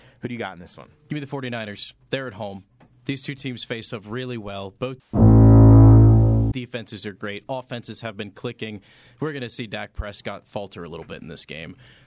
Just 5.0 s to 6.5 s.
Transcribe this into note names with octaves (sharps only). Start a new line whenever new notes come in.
A1